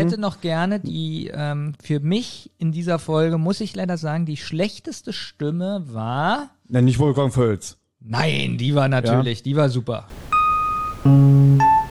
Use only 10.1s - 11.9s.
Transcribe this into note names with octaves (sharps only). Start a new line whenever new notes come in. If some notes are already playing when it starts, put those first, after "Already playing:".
D#6
C#3
A5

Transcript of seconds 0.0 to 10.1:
hätte noch gerne die, ähm, für mich in dieser Folge, muss ich leider sagen, die schlechteste Stimme war. Nein, nicht Wolfgang Völz. Nein, die war natürlich, die war super.